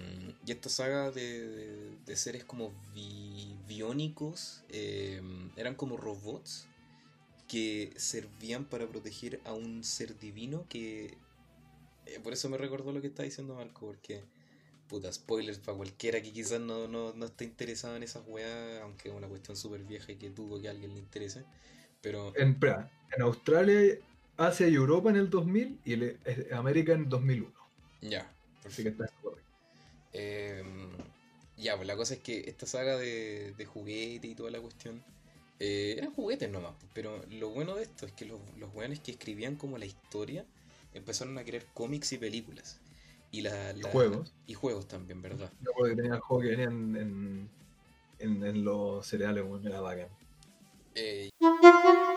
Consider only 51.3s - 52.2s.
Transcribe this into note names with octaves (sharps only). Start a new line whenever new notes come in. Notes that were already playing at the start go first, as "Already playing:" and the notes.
E4
F4
F#4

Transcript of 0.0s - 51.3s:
y esta saga de, de- de seres como bi- biónicos eh, eran como robots que servían para proteger a un ser divino que... eh, por eso me recordó lo que está diciendo Marco, porque... Puta, spoilers para cualquiera que quizás no, no, no esté interesado en esas weas, aunque es una cuestión súper vieja y que dudo que a alguien le interese. Pero... En, en Australia, Asia y Europa en el 2000 y el- eh, América en 2001. Ya, Así que está. Eh, ya, pues la cosa es que esta saga de, de juguete y toda la cuestión Eh, eran juguetes nomás, pero lo bueno de esto es que los, los weones que escribían como la historia empezaron a crear cómics y películas. Y, la, Y juegos. Y juegos también, ¿verdad? Yo recuerdo que tenía juegos que venían en, en, en los cereales, weón, era bacán. Eh,